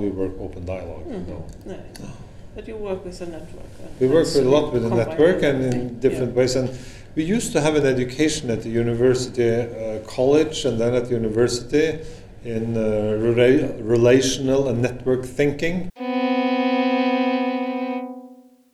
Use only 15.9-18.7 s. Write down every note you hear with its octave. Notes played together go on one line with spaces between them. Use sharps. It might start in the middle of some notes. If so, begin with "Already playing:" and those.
B3 C4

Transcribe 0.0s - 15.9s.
we work open dialog Mhm. no No. But you work with a network. and we work a lot with the network and in different ways. And we used to have an education at the university uh, college and then at the university in uh, rela- relational and network thinking.